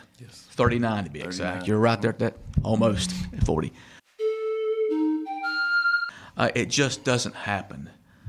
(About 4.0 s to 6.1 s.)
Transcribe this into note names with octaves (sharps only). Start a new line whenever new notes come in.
A4
D#4
G5
F6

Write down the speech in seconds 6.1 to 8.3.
Uh, it just doesn't happen